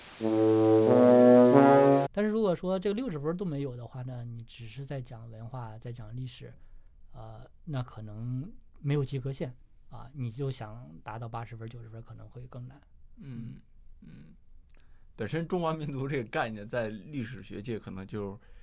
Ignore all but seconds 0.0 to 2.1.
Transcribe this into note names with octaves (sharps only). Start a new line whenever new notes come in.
A2
B2
C#3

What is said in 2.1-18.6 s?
但是如果说这个六十分都没有的话呢，你只是在讲文化，在讲历史，呃，那可能没有及格线啊，你就想达到八十分、九十分可能会更难。嗯嗯，本身中华民族这个概念在历史学界可能就